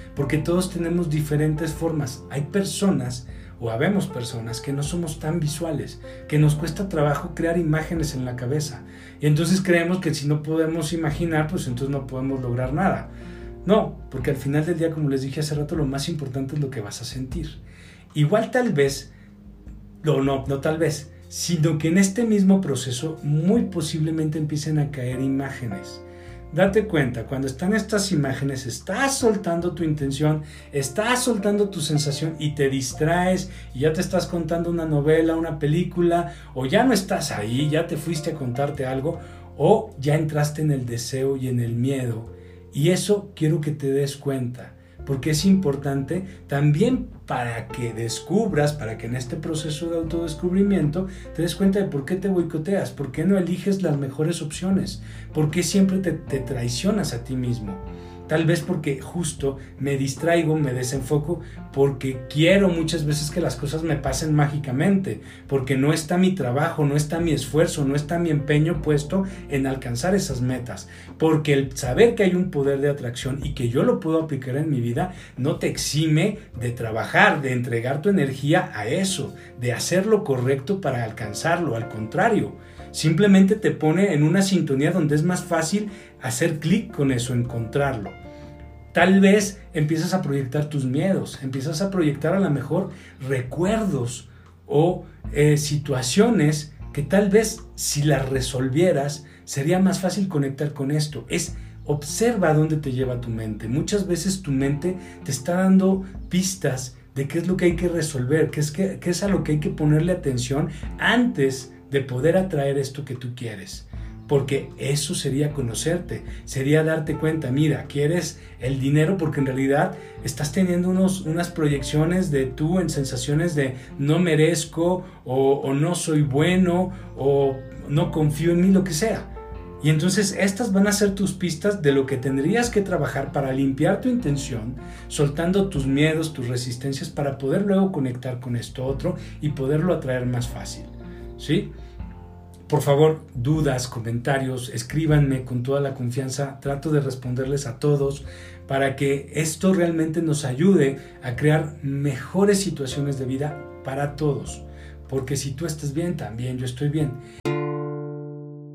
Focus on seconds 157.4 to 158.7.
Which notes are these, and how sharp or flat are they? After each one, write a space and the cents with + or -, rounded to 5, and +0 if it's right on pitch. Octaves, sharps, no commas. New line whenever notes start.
D3 +0 F4 +0